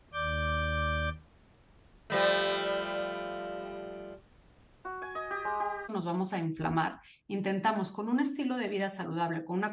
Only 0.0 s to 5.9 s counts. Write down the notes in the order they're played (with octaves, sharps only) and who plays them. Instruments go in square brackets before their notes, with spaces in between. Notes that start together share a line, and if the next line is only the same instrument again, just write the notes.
[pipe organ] D#2 D5 D6 G6
[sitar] F3 G3 A3
[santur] F#4
G#5
D#5
G4
G#3
G4